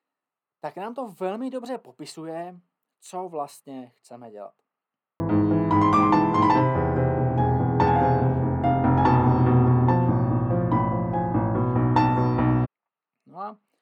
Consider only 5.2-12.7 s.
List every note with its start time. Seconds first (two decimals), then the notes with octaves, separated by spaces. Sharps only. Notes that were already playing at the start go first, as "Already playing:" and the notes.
Already playing: G#1 E3
5.29 G#2
5.51 E3
5.71 G#2 B5
5.81 C6
5.93 G#2 D6
6.02 C6
6.12 E3 A5
6.33 G#2 C6
6.42 B5
6.50 A5
6.55 C3 B5
6.75 E2
6.96 C3
7.18 E1
7.38 E1 G#5
7.59 E2
7.80 E2 A5
7.87 G#5
7.95 F5
8.01 C3 G#5
8.21 F1
8.42 F1
8.64 F1 F5
8.84 F1
8.97 G#5
9.05 B2 A5
9.26 F1
9.46 B2
9.67 B2
9.88 F3 A5
10.08 A1
10.30 A1
10.50 F3
10.71 A1 B5
10.92 F3
11.13 F3 G#5
11.34 A1
11.55 B2
11.75 B1
11.96 B1 A5
12.17 B2
12.38 B1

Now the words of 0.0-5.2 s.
tak nám to velmi dobře popisuje, co vlastně chceme dělat.